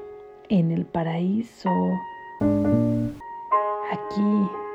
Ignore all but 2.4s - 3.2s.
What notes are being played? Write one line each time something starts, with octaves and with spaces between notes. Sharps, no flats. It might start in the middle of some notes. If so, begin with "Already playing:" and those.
G#2 G#3 D4
D4
A#2 A#3